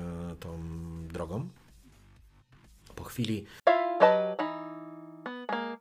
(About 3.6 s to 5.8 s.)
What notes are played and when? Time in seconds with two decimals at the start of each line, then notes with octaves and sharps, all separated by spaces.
3.67 E4 F4 E5 F5
4.00 F#3 G4 B4 D#5 A5
4.39 E3 D#4 B5
5.26 B3
5.49 G#3 A#3